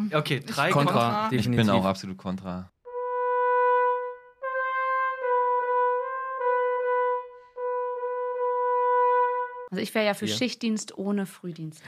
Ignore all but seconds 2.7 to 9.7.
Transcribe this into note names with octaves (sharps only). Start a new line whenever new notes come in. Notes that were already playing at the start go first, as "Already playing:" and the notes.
B4
C5
B4
B4
C5
B4
B4
B4
B4
B4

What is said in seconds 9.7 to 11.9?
Also ich wäre ja für Hier. Schichtdienst ohne Frühdienst.